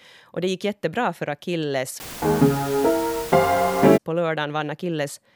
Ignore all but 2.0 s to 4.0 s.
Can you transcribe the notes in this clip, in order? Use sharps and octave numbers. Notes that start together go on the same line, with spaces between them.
D#2 G#3
C#3
E4 A#4
F#2 G4 C5 F5
D3 G3 A3 C#4 E4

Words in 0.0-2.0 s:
Och det gick jättebra för Akilles.